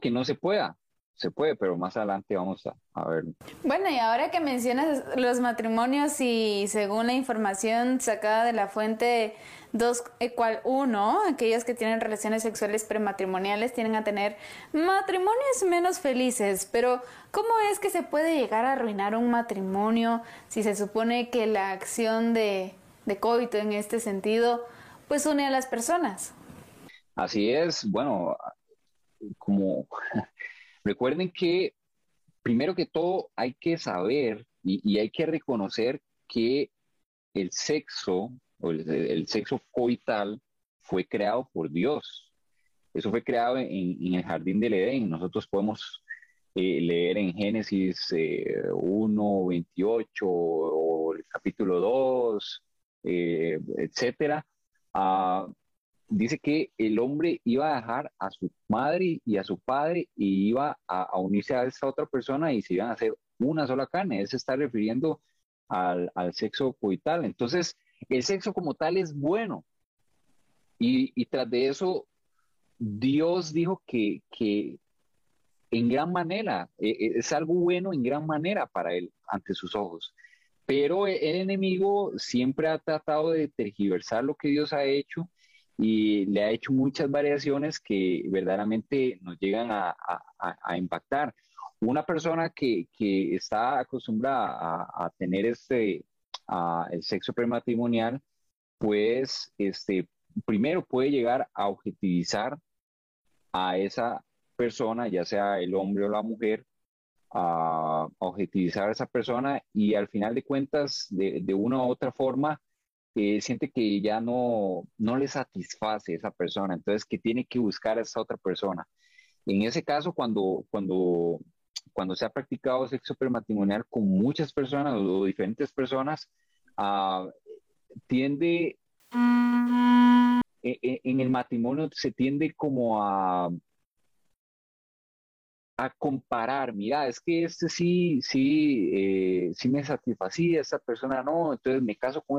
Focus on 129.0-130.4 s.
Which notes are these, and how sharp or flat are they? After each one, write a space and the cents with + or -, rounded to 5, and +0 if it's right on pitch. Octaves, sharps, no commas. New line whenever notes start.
B3 -35
B3 -20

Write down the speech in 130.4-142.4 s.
e, e, en el matrimonio se tiende como a a comparar, mira, es que este sí, sí, eh, sí me satisfacía, esta persona no, entonces me caso con